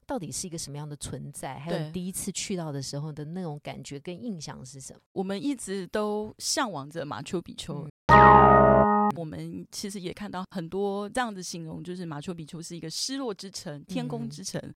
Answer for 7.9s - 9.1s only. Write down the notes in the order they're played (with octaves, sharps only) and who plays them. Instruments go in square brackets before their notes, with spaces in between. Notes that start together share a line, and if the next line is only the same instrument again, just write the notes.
[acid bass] C2 [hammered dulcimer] G#3 D#5 A#5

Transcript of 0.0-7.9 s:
到底是一个什么样的存在？还有第一次去到的时候的那种感觉跟印象是什么？我们一直都向往着马丘比丘。